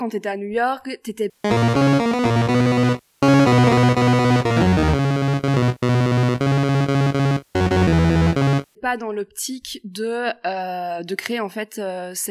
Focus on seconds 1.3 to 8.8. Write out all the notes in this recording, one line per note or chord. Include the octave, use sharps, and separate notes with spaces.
G#3
A#2 A#3
C#3 C#4
A#3
B3
A#2 A#3
B2 B3
C#3 C#4
B2 B3
A#3
B2 B3
B2 B3
A#2 A#3
E3
F#2 F#3
D#2 D#3
C#3
C#3
B2
B2
C#3
C#3
C#3
F#2 F#3
F#2 F#3
E2 E3
C#3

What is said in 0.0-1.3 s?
quand t'étais à New York t'étais